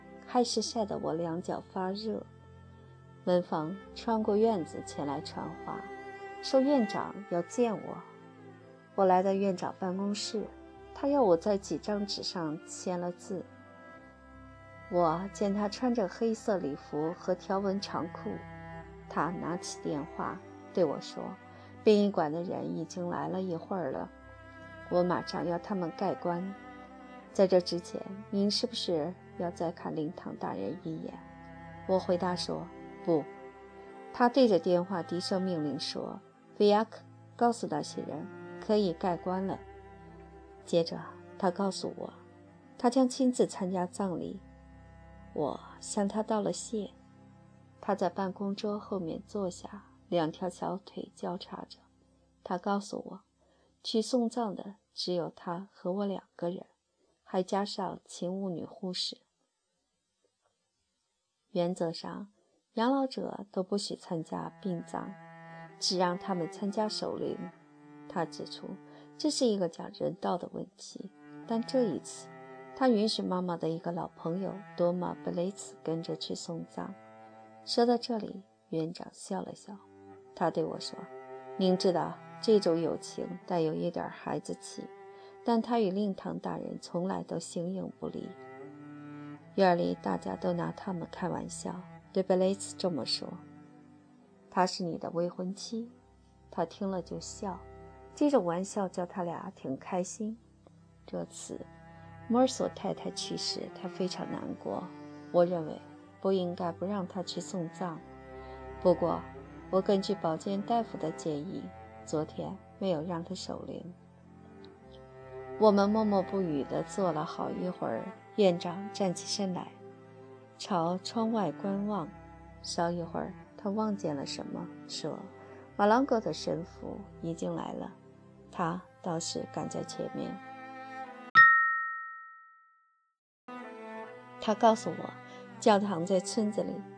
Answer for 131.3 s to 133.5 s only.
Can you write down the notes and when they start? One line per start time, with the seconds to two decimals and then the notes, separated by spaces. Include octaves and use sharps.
131.35 E6 A#6